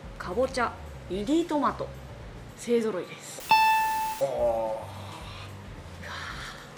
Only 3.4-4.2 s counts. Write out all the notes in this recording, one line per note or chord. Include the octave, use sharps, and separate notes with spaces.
A5